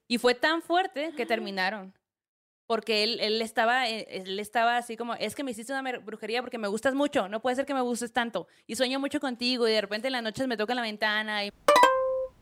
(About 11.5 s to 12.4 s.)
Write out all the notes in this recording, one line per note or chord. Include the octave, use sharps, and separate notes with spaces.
D5
B5
C5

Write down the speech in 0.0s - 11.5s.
Y fue tan fuerte que terminaron. Porque él, él, estaba, eh, él estaba así como, es que me hiciste una brujería porque me gustas mucho, no puede ser que me gustes tanto. Y sueño mucho contigo y de repente en las noches me tocan la ventana y